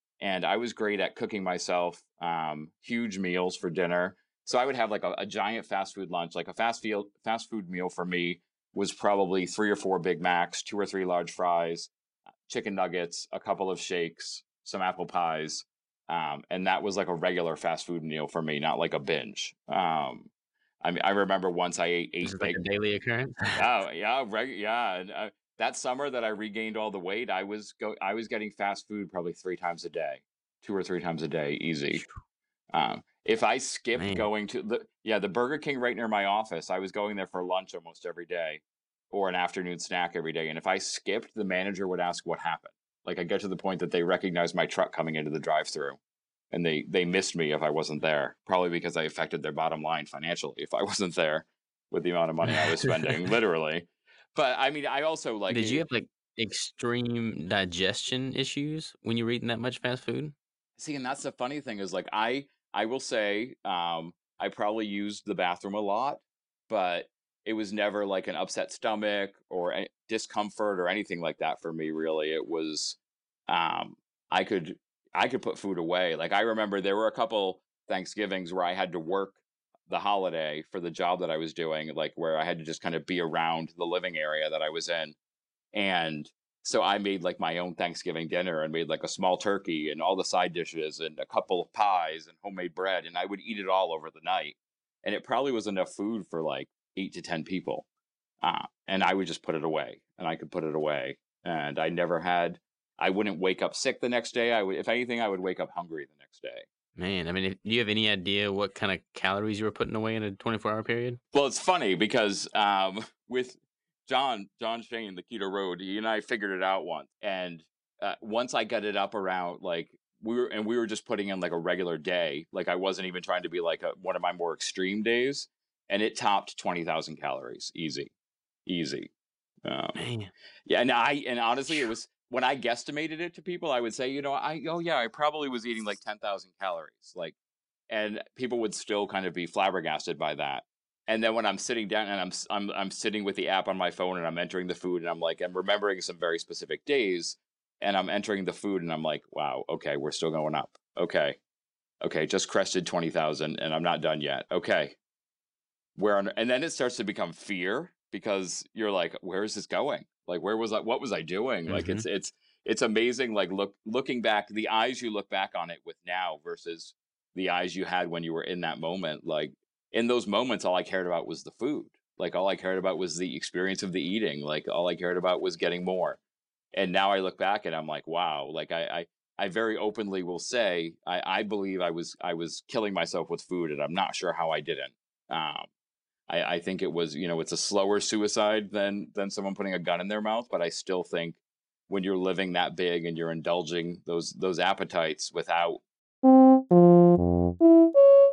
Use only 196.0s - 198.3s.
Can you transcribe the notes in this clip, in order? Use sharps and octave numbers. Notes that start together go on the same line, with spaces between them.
C4
F3
F2
E4
C#5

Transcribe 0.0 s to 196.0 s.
and i was great at cooking myself um, huge meals for dinner so i would have like a, a giant fast food lunch like a fast field fast food meal for me was probably three or four big macs two or three large fries chicken nuggets a couple of shakes some apple pies, um, and that was like a regular fast food meal for me, not like a binge. Um, I mean, I remember once I ate eight. Like a daily occurrence. oh yeah, reg- yeah. And, uh, that summer that I regained all the weight, I was go I was getting fast food probably three times a day, two or three times a day, easy. Um, if I skipped Man. going to the yeah the Burger King right near my office, I was going there for lunch almost every day, or an afternoon snack every day. And if I skipped, the manager would ask what happened. Like I get to the point that they recognize my truck coming into the drive-through, and they they missed me if I wasn't there. Probably because I affected their bottom line financially if I wasn't there with the amount of money I was spending, literally. But I mean, I also like. Did you have like extreme digestion issues when you're eating that much fast food? See, and that's the funny thing is like I I will say um, I probably used the bathroom a lot, but it was never like an upset stomach or discomfort or anything like that for me really it was um i could i could put food away like i remember there were a couple thanksgivings where i had to work the holiday for the job that i was doing like where i had to just kind of be around the living area that i was in and so i made like my own thanksgiving dinner and made like a small turkey and all the side dishes and a couple of pies and homemade bread and i would eat it all over the night and it probably was enough food for like eight to 10 people. Uh, and I would just put it away and I could put it away. And I never had, I wouldn't wake up sick the next day. I would, if anything, I would wake up hungry the next day. Man, I mean, do you have any idea what kind of calories you were putting away in a 24 hour period? Well, it's funny because um, with John, John Shane, the Keto Road, he and I figured it out once. And uh, once I got it up around like we were, and we were just putting in like a regular day. Like I wasn't even trying to be like a, one of my more extreme days and it topped 20,000 calories. Easy, easy. Um, yeah, and I and honestly, it was when I guesstimated it to people, I would say, you know, I oh yeah, I probably was eating like 10,000 calories, like, and people would still kind of be flabbergasted by that. And then when I'm sitting down and I'm I'm I'm sitting with the app on my phone and I'm entering the food and I'm like I'm remembering some very specific days and I'm entering the food and I'm like, wow, okay, we're still going up. Okay. Okay, just crested 20,000 and I'm not done yet. Okay where and then it starts to become fear because you're like where is this going like where was i what was i doing? Mm-hmm. like it's mm-hmm. it's it's amazing like look looking back the eyes you look back on it with now versus the eyes you had when you were in that moment like in those moments all i cared about was the food. Like all i cared about was the experience of the eating. Like all i cared about was getting more. And now i look back and i'm like wow. Like i i, I very openly will say I, I believe i was i was killing myself with food and i'm not sure how i didn't. Um, I, I think it was, you know, it's a slower suicide than than someone putting a gun in their mouth, but I still think when you're living that big and you're indulging those those appetites without